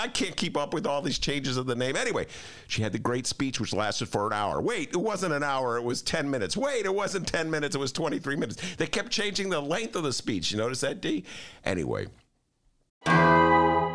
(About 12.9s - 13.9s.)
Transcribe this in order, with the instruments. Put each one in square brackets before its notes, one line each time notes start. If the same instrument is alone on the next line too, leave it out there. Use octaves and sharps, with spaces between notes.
[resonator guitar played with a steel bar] E2 C5 [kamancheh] G#4 B5